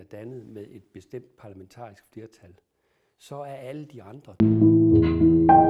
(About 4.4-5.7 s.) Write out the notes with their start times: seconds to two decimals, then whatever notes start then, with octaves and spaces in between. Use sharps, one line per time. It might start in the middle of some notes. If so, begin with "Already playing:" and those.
Already playing: A2 E3
4.61 E3
4.92 E2
5.21 E3
5.49 G5